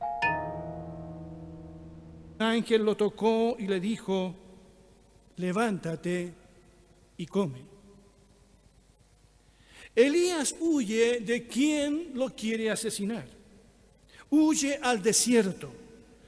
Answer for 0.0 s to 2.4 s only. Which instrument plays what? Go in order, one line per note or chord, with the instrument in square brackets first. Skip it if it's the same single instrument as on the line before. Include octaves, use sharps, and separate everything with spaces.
[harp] A#3 [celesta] F5 G#5
[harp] D#1 E2 D#4 [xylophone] A#5 A6 D#7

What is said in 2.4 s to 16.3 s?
ángel lo tocó y le dijo, levántate y come. Elías huye de quien lo quiere asesinar. Huye al desierto.